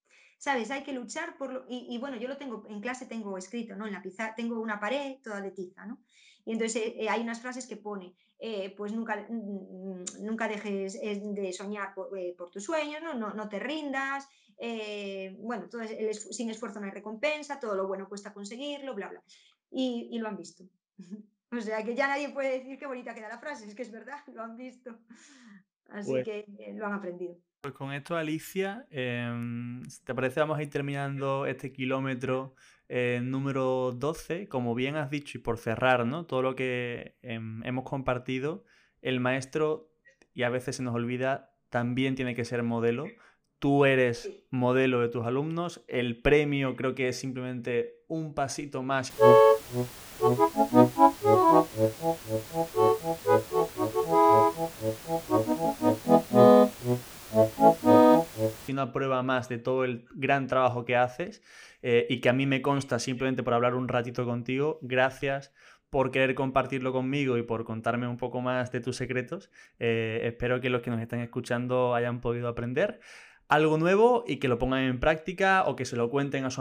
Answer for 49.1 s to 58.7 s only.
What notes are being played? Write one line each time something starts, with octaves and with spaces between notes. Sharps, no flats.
B2 A4 C#5
B2
B2 F#4 A4
E4 G#4
A3 C#4
B2 B3 D#4
C#4 E4
A2 G#4
F#4
E4
E3 D#4 F#4
A2
E3
A2
E3
A2 F#4 A4
E3
A2 G#4 B4
E3 F#4 A4
A2 D#4 F#4
F#4 A4
E3
E4 G#4
A2
E3
A2
E3
A2 D#4 F#4
B3 D#4
E3
A3 C#4
A2 B3 D#4
E3 G#3 B3
B2 G#3 B3
B2
A2 A3
E3 A3 C#4
A2 B3 D#4
E3
A2